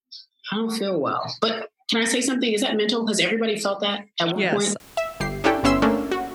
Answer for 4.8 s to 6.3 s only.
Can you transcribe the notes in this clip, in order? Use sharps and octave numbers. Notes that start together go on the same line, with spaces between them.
E5
G1 G4 C7
C#4 D4 E4 G4 A4 G5
G1 B3 C#4 E5 C6 E6
A3 A#3 C#4 D4
F#4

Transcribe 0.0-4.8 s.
I don't feel well, but can I say something? Is that mental? Has everybody felt that at one yes, point?